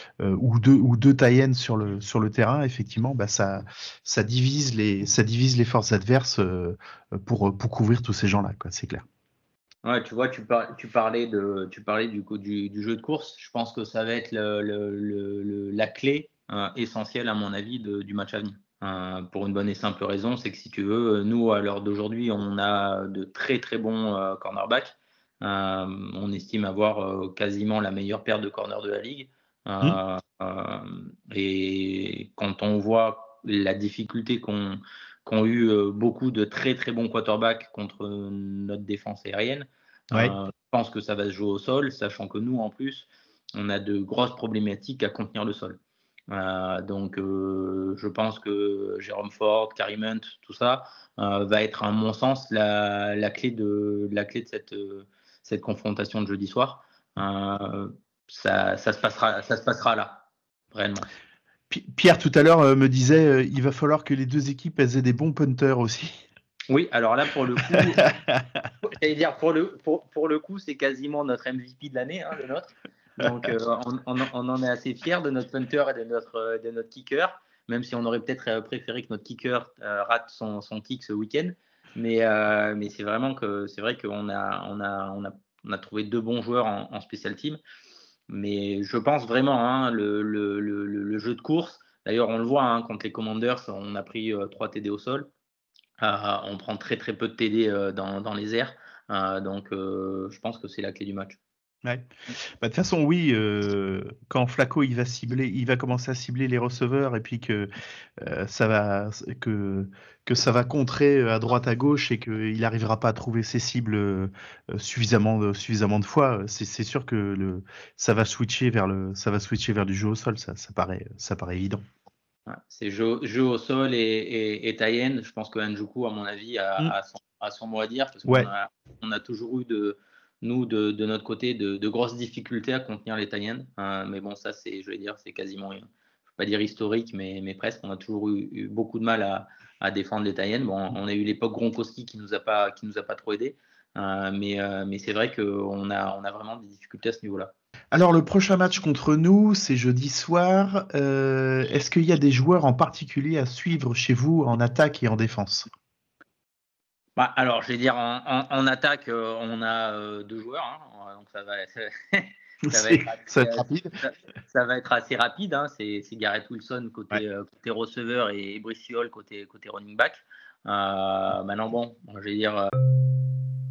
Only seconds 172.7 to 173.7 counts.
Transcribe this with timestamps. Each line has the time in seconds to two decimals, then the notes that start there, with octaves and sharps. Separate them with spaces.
172.73 C3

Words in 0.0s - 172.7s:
euh, ou deux ou deux sur le sur le terrain, effectivement, bah ça ça divise les ça divise les forces adverses pour pour couvrir tous ces gens-là, quoi. C'est clair. Ouais, tu vois, tu, par- tu parlais de, tu parlais du, du, jeu de course. Je pense que ça va être le, la clé essentielle, à mon avis, du match à venir. Euh, pour une bonne et simple raison, c'est que si tu veux, nous, à l'heure d'aujourd'hui, on a de très très bons euh, cornerbacks. Euh, on estime avoir euh, quasiment la meilleure paire de corners de la ligue. Euh, euh, et quand on voit la difficulté qu'ont eu euh, beaucoup de très très bons quarterbacks contre notre défense aérienne, Ouais. euh, je pense que ça va se jouer au sol, sachant que nous, en plus, on a de grosses problématiques à contenir le sol. Euh, donc, euh, je pense que Jérôme Ford, Karim Hunt, tout ça euh, va être, à mon sens, la, la clé de la clé de cette cette confrontation de jeudi soir. Ça, ça se passera, ça se passera là, réellement. Pi- Pierre tout à l'heure me disait, il va falloir que les deux équipes elles aient des bons punters aussi. Oui, alors là, pour le coup, dire pour le pour, pour le coup, c'est quasiment notre MVP de l'année, hein, le nôtre. Donc, euh, on, en est assez fiers de notre punter et de notre euh, de notre kicker, même si on aurait peut-être euh, préféré que notre kicker rate son, kick ce week-end. Mais c'est vraiment que c'est vrai qu'on a trouvé deux bons joueurs en, en special team. Mais je pense vraiment hein, le, jeu de course. D'ailleurs, on le voit hein, contre les Commanders, on a pris euh, TD au sol. On prend très très peu de TD dans, les airs. Donc, je pense que c'est la clé du match. Ouais. Bah, de toute façon, oui, euh, quand Flaco il va cibler, il va commencer à cibler les receveurs et puis que euh, ça va que que ça va contrer à droite à gauche et qu'il n'arrivera pas à trouver ses cibles euh, suffisamment de, suffisamment de fois, c'est sûr que le ça va switcher vers le ça va switcher vers du jeu au sol, ça ça paraît ça paraît évident. Ouais, c'est jeu, jeu au sol et, et, et. Je pense que Njoku, à mon avis, a, Mm. a, son, a son mot à dire parce qu'on a, on a toujours eu de nous de, notre côté de, grosses difficultés à contenir les tie-ends. Euh, mais bon, ça c'est, je vais dire, c'est quasiment, je vais pas dire historique, mais, presque. On a toujours eu, beaucoup de mal à, défendre les tie-ends. Bon, on a eu l'époque Gronkowski qui nous nous a pas trop aidé. Euh, mais euh, mais c'est vrai qu'on a, on a vraiment des difficultés à ce niveau-là. Alors le prochain match contre nous, c'est jeudi soir. Est-ce qu'il y a des joueurs en particulier à suivre chez vous en attaque et en défense? Bah, alors, je vais dire, en, en, en attaque, euh, on a euh, deux joueurs, hein, donc ça va, ça, ça va être, ça va être rapide. ça, ça va être assez rapide. Hein, c'est Garrett Wilson côté, Ouais. euh, côté receveur et Brice Hall côté, côté running back. Maintenant, bon, je vais dire,